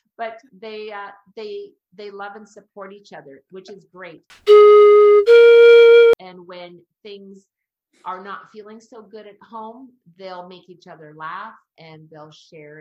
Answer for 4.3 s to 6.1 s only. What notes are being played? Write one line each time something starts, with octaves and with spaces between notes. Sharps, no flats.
G#4
A#4